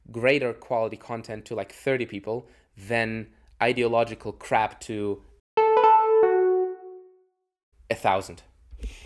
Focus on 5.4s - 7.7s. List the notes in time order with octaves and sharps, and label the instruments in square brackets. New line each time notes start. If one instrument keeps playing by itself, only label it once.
[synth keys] A4
B4
A4
F#4